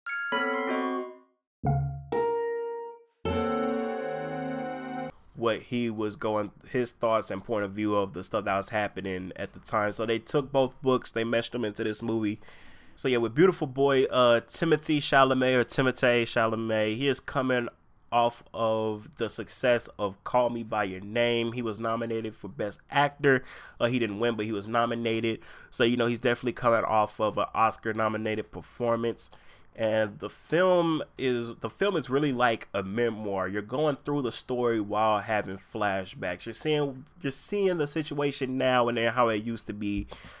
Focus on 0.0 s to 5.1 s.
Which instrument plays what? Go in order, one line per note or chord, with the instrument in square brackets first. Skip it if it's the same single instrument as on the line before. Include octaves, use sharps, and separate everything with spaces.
[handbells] F6 G#6 C#7
B3 C4 A4 C#5 B5 B6
B5 C6 C7
C4 F#4 D#5 C#6
[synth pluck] D2 C#3 F5
[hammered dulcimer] A#4
[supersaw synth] D#2 C4 F#5 [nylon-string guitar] A#3 A4 [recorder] C#5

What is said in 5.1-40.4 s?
what he was going his thoughts and point of view of the stuff that was happening at the time. So they took both books, they meshed them into this movie. So yeah, with beautiful boy uh Timothée Chalamet or Timothée Chalamet, he is coming off of the success of Call Me by Your Name. He was nominated for Best Actor. Uh, he didn't win, but he was nominated. So you know he's definitely coming off of an Oscar nominated performance and the film is the film is really like a memoir. You're going through the story while having flashbacks. You're seeing you're seeing the situation now and then how it used to be